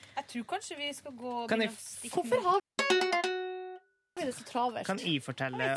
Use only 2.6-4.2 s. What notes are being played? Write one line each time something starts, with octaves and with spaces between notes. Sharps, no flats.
C#5
F#4
F#4
F4
F#4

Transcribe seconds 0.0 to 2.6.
Jeg tror kanskje vi skal gå Kan jeg Hvorfor har